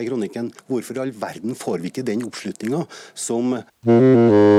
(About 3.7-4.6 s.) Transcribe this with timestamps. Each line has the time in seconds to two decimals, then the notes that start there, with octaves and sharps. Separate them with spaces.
3.86 A#2
4.00 C3
4.15 A#2
4.29 G#2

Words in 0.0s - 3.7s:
jeg i kronikken hvorfor i all verden får vi ikke den oppslutninga som,